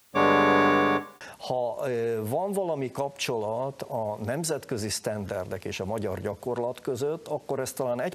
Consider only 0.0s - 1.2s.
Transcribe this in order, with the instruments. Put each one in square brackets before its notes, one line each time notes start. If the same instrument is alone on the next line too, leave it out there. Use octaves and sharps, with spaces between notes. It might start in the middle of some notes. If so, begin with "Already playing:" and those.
[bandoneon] G2 D3 G#3 B3 C#5 D6